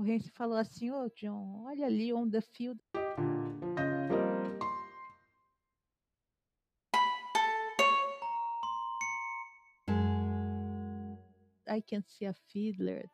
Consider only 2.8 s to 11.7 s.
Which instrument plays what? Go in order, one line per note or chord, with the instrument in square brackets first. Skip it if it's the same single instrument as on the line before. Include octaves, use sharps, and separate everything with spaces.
[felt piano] G4 D#5
A#2 D3
F3
C#3 F4 D#5 G6 A#6
F3 G3 A#3 C4 A#4 D#5
C6
[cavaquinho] B5
A4
C#5
[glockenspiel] A#5
C6
C#7
[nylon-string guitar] F#2 G#3 A5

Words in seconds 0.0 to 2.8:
Hans e falou assim, ô oh, John, olha ali on the field